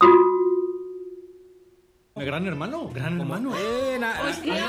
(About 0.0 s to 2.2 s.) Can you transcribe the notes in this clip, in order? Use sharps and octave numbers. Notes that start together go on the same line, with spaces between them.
F4 F#4 D#6